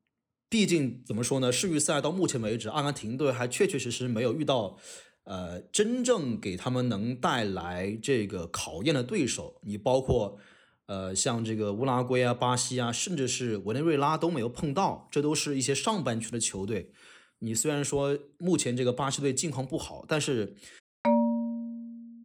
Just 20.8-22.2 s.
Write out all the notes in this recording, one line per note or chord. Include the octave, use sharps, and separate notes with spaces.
A#3 D5